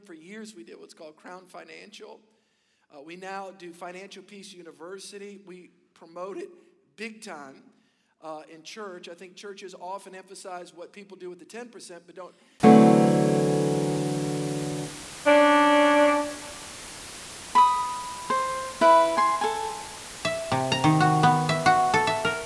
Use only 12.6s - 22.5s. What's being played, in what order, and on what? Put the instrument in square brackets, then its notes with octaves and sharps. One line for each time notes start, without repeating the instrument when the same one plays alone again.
[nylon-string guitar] D3 E3 F#3 A3 C4
[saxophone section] C#4 D4
[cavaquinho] B5 D#6
C5
E4 B4
G#5 C6
A4 G#5
[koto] E5
C3
A#5
D#3
F#4
B3
E5
F#4
A4
E5
A#4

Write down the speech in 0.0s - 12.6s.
For years, we did what's called Crown Financial. Uh, we now do Financial Peace University. We promote it big time uh, in church. I think churches often emphasize what people do with the 10%, but don't